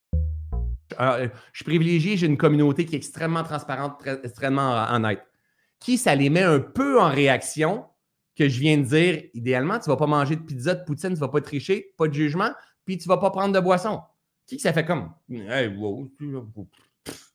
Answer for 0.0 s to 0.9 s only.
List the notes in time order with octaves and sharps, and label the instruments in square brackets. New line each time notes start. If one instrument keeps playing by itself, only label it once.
[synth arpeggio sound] D#2
[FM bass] A#1